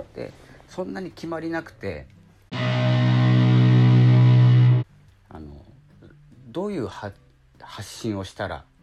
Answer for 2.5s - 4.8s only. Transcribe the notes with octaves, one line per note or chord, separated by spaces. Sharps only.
B2 D#4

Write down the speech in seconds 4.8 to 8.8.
あのどういう発発信をしたら